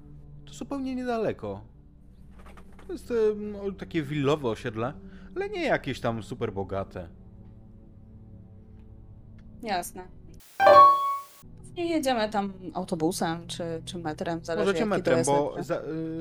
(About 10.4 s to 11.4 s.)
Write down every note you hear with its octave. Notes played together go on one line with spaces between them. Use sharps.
G5
D5
C#6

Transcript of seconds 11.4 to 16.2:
Nie jedziemy tam autobusem czy, czy metrem, zależy Możecie jaki metrem, bo za, y,